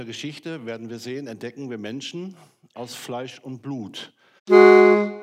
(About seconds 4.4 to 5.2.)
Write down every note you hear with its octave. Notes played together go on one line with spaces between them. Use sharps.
G#3 F#4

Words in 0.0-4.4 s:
Geschichte werden wir sehen, entdecken wir Menschen aus Fleisch und Blut.